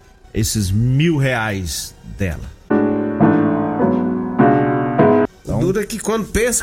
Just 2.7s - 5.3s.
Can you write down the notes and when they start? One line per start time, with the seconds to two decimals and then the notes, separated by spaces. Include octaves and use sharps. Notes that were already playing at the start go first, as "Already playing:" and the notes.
Already playing: A2 G#3 D4 F#4
3.20 A1 G#2 E3 A3 D4
3.79 G#2 F#3 B3
4.39 C#2 B2 G#3 D4 F#4
4.98 G#2 G#3 B3 E4